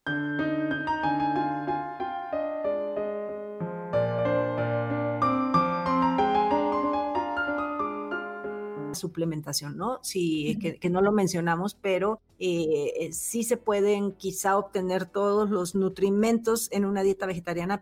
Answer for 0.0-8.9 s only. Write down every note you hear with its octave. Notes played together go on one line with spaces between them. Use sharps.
D3 G6
D#4
D#4 G6
A#5
D3 G#5
G#5
F4 G#5
F4 G#5
F4 G5
D4 D#5
G#3 D5
G#3 D#5
G#3
F3
A#2 D5
D5
D4 C5
A#2 D5
D4
C4 D6
F3 D6
C4 C6
A#5
G#3 G5
G#5
D4 A#5
C6
D4
G#5
F4 A#5
F6
D4
D#6
G#3 D6
F4 F6
G#3
D3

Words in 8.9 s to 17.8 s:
suplementación, ¿no? Sí, que, no lo mencionamos, pero eh, sí se pueden quizá obtener todos los nutrimentos en una dieta vegetariana,